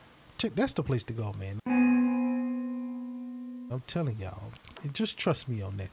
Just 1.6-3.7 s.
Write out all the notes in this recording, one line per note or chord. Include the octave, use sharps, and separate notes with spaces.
B3 C4 G#5